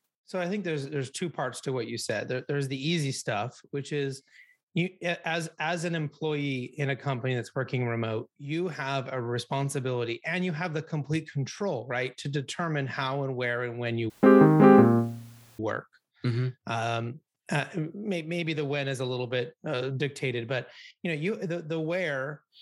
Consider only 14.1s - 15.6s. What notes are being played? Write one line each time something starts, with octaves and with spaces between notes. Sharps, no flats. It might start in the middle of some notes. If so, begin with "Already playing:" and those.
G#3 C4 G4
D#3
G#3 C4 G4
A#2